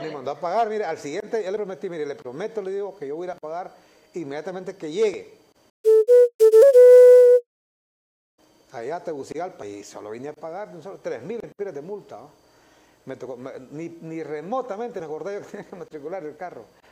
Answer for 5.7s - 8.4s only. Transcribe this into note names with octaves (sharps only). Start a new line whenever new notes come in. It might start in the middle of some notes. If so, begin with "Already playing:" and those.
A4
B4
A4
A4
C#5
B4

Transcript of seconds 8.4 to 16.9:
allá a Tegucigalpa y solo vine a pagar tres mil empiras de multa. Ni, remotamente me acordé yo que tenía que matricular el carro.